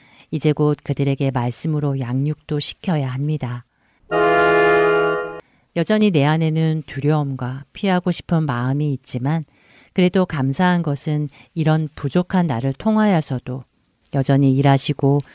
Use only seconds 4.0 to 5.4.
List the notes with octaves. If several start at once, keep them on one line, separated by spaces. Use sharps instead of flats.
E3 F4 G#4 D#5 F6